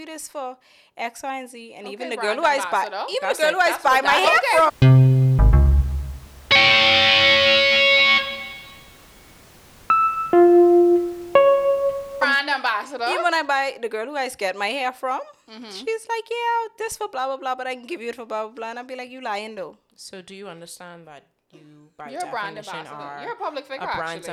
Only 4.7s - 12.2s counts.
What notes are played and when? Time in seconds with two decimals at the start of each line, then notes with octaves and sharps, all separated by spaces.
4.82 C3
5.39 G#1
5.53 C#2
6.52 C#5 G5
9.90 E6
10.33 F4
11.35 C#5